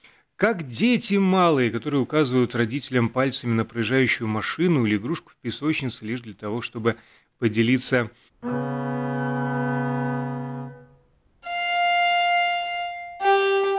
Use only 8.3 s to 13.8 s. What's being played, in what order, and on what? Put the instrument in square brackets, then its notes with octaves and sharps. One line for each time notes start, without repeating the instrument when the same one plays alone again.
[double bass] C#3 B3
[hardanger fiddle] F5
G4